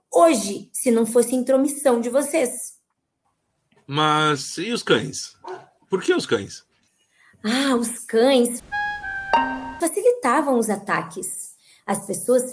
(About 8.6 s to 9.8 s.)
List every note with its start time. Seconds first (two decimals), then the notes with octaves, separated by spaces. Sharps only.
8.72 G#5
9.04 G5
9.33 C4 A#5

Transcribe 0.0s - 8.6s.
hoje se não fosse intromissão de vocês. Mas e os cães? Por que os cães? Ah, os cães